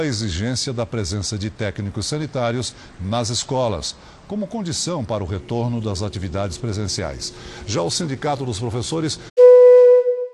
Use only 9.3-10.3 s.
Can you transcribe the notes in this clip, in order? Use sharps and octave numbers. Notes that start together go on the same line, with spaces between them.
B4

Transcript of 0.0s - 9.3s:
a exigência da presença de técnicos sanitários nas escolas como condição para o retorno das atividades presenciais. Já o Sindicato dos Professores